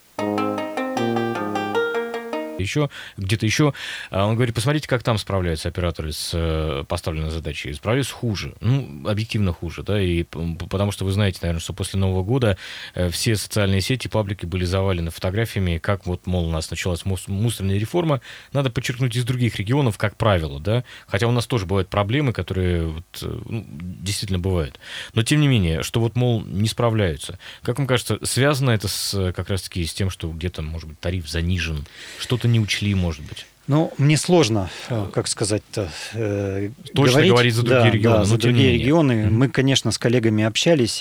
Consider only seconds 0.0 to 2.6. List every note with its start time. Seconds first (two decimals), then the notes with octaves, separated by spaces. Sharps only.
0.19 G#2 D#4
0.38 C4
0.58 D#4
0.77 C4
0.96 A#2 G4
1.16 G4
1.35 G#2 F3
1.55 G4
1.75 A#4
1.94 A#3
2.14 A#3
2.33 D#4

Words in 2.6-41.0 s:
еще, где-то еще. А он говорит, посмотрите, как там справляются операторы с э, поставленной задачей. Справляются хуже. Ну, объективно хуже, да, и потому что вы знаете, наверное, что после Нового года э, все социальные сети, паблики были завалены фотографиями, как вот, мол, у нас началась мусорная реформа. Надо подчеркнуть из других регионов, как правило, да, хотя у нас тоже бывают проблемы, проблемы, которые вот, э, ну, действительно бывают. Но тем не менее, что вот, мол, не справляются. Как вам кажется, связано это с, как раз-таки с тем, что где-то, может быть, тариф занижен, что-то не учли, может быть? Ну, мне сложно, э, как сказать-то, э, Точно говорить, говорить за другие да, регионы. Да, за другие регионы. Mm-hmm. Мы, конечно, с коллегами общались.